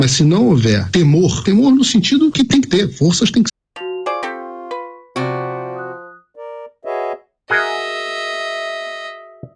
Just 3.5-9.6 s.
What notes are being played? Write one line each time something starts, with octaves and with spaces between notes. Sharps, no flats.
F3 F#4 F7
F4 G#4 C5 D5 C#6
C4 G4 A4
B4
C3 F3 F#4 D5 A6 D7
D#6 F#6
A#4 D5
F#4 G#4 B4 C#5 D#5 E5
F#4 G#4 A#4 D#5 E5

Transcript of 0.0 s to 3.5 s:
Mas se não houver temor, temor no sentido que tem que ter, forças têm que